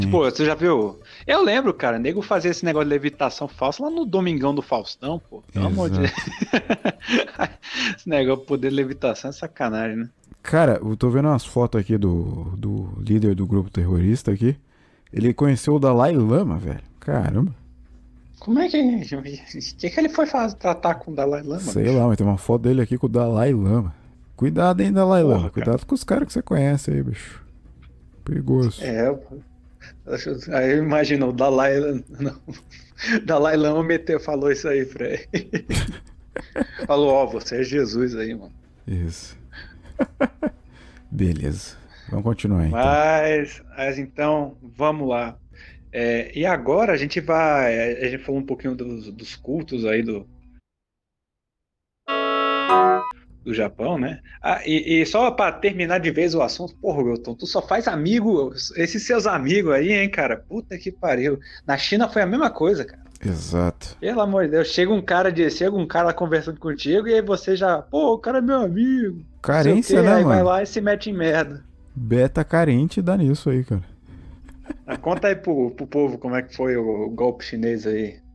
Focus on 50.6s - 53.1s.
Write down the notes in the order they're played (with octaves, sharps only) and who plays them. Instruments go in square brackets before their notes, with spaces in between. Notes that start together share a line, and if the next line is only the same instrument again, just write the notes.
[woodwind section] B2 A4 E5 [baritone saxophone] C#4
[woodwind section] D#3 F#3 G3 [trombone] F#4 [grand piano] B5 D#6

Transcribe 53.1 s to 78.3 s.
do Japão, né? Ah, e, e só pra terminar de vez o assunto, porra, Wilton, tu só faz amigo, esses seus amigos aí, hein, cara? Puta que pariu. Na China foi a mesma coisa, cara. Exato. Pelo amor de Deus, chega um cara de, chega um cara conversando contigo e aí você já, pô, o cara é meu amigo. Carência, né, aí vai mano? lá e se mete em merda. Beta carente dá nisso aí, cara. Ah, Conta aí pro, pro povo como é que foi o, golpe chinês aí.